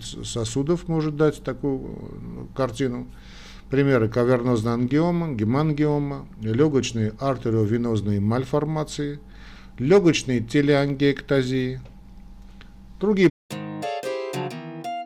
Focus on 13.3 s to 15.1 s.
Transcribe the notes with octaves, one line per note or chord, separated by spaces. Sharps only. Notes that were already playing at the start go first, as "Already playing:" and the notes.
G#2 D#3
G#4 A4 C#5 D5 F5
E4 G4 G#4 C5
C#3 F3 F#3 D4
D#3 E3 B3
F5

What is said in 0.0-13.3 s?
сосудов может дать такую картину, Примеры кавернозная ангиома, гемангиома, легочные артериовенозные мальформации, легочные телеангиэктазии, другие